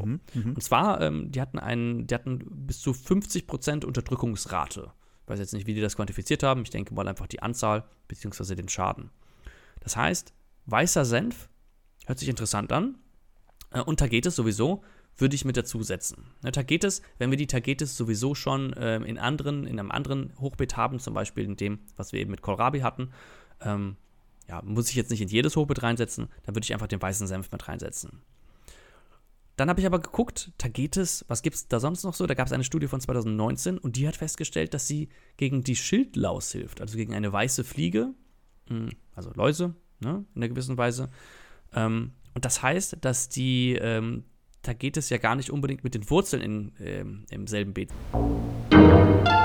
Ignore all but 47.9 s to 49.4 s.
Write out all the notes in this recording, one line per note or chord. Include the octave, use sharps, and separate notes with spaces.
A#1
F2 A#2 E3 G3 G#3 D#4
G2
F5 A5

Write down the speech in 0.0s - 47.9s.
Mhm, mh. Und zwar, ähm, die hatten einen, die hatten bis zu 50% Unterdrückungsrate. Ich weiß jetzt nicht, wie die das quantifiziert haben. Ich denke mal einfach die Anzahl bzw. den Schaden. Das heißt, weißer Senf hört sich interessant an. Äh, und Tagetes sowieso würde ich mit dazu setzen. Eine Tagetes, wenn wir die Tagetes sowieso schon ähm, in anderen, in einem anderen Hochbeet haben, zum Beispiel in dem, was wir eben mit Kohlrabi hatten, ähm, ja, muss ich jetzt nicht in jedes Hochbeet reinsetzen, dann würde ich einfach den weißen Senf mit reinsetzen. Dann habe ich aber geguckt, Tagetes, was gibt es da sonst noch so? Da gab es eine Studie von 2019 und die hat festgestellt, dass sie gegen die Schildlaus hilft, also gegen eine weiße Fliege, hm, also Läuse, ne, in einer gewissen Weise. Ähm, und das heißt, dass die ähm, da geht es ja gar nicht unbedingt mit den Wurzeln in, ähm, im selben Beet